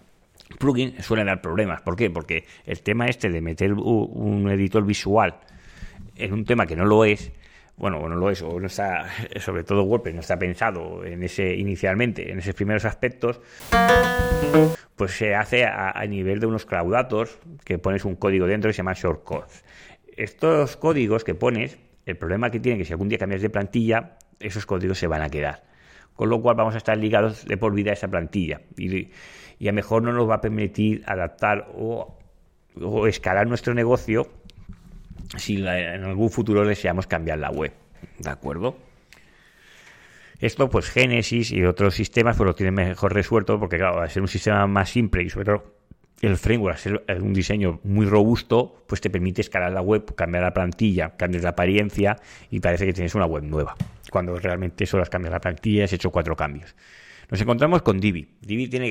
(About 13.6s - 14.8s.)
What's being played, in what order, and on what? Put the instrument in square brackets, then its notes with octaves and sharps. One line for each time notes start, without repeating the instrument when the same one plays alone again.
[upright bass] F#3 [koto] A#3
[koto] B3
[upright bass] F3
[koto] B3
[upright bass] E3
D#3
D3
D#3